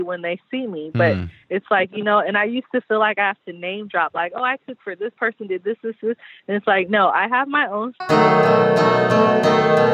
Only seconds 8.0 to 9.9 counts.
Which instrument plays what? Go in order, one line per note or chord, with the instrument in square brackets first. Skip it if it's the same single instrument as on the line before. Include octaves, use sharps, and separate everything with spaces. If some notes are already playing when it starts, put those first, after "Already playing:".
Already playing: [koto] F#4
D#3 F#3 A3 D#4
B2 A3
B2 A3 D#4
B2 A3
D#3 A3 D#4
B2